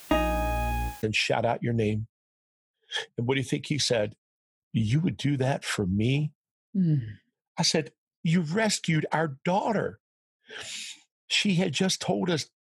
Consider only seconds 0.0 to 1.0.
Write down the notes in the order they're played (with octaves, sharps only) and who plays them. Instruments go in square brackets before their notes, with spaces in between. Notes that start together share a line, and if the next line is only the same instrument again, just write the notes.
[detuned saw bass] A#1 [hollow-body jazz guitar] D#4 [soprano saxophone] G#5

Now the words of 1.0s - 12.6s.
and shout out your name. And what do you think he said? You would do that for me? Mm. I said, You rescued our daughter. She had just told us